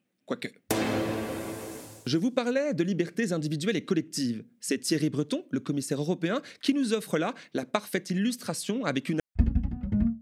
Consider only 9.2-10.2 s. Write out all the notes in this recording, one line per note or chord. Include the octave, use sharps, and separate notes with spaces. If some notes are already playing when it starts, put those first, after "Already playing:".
B3
C#4
B3
C#4
B3
F#3
G#3
A#3